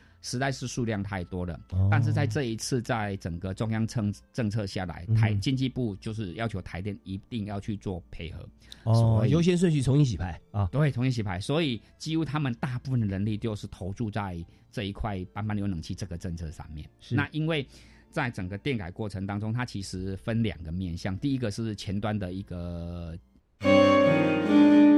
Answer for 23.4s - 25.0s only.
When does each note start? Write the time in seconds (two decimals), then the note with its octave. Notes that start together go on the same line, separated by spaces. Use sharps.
23.61 G2 C4 C#5
24.03 D#3 F3
24.43 G#3 D4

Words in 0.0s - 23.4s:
实在是数量太多了。哦但是在这一次，在整个中央政政策下来，嗯台经济部就是要求台电一定要去做配合。哦优先顺序重新洗牌啊，对，重新洗牌，所以几乎他们大部分的人力就是投注在这一块班班流冷气这个政策上面。是那因为在整个电改过程当中，它其实分两个面向，第一个是前端的一个